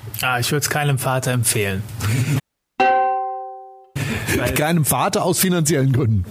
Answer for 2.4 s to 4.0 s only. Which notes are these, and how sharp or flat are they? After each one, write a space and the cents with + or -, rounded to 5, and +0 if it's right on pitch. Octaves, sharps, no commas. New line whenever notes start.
G4 -30 C5 +0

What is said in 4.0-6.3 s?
keinem Vater aus finanziellen Gründen.